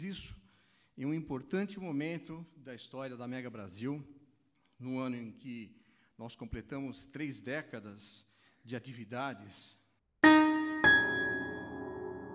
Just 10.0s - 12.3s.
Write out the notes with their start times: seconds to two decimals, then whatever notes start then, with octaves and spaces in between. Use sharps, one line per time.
10.24 D#4 A#6
10.84 G#6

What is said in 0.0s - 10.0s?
isso em um importante momento da história da Mega Brasil, no ano em que nós completamos três décadas de atividades